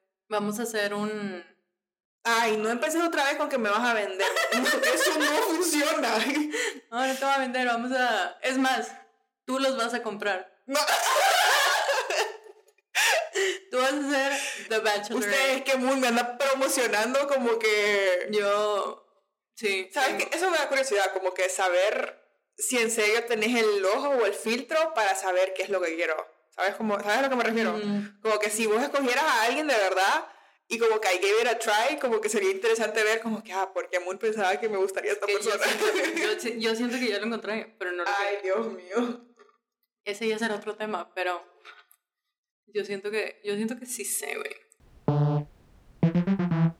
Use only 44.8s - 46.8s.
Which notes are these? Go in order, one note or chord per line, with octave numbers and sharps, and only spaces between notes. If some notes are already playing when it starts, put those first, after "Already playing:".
D3
E3
F3
G3
F3
E3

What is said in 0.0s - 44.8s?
Vamos a hacer un... Ay, no empecé otra vez con que me vas a vender. Eso no funciona. No, no te voy a vender, vamos a... Es más, tú los vas a comprar. No. Tú vas a ser The Bachelor. Ustedes que Moon me anda promocionando como que... Yo... Sí. ¿Sabes qué? Eso me da curiosidad, como que saber si en serio tenés el ojo o el filtro para saber qué es lo que quiero. ¿Sabes, cómo, ¿sabes a lo que me refiero? Mm. Como que si vos escogieras a alguien de verdad y como que I gave it a try, como que sería interesante ver como que, ah, porque Moon pensaba que me gustaría esta persona. Yo siento, yo, siento, que ya lo encontré, pero no lo Ay, Dios mío. Ese ya será otro tema, pero yo siento que, yo siento que sí sé, güey.